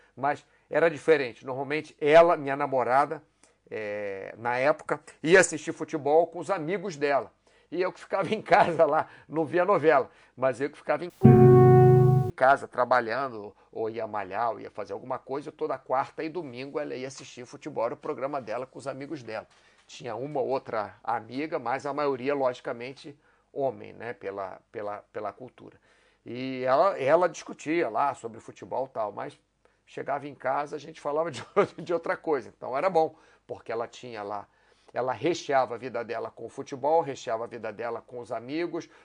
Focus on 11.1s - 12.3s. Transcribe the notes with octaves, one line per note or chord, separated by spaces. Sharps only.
G#1 C3 A3 F#4